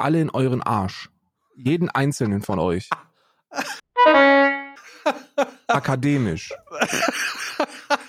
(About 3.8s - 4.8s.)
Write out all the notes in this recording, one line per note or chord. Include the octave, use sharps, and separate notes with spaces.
B4
D#4
C#4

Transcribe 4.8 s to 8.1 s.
Akademisch.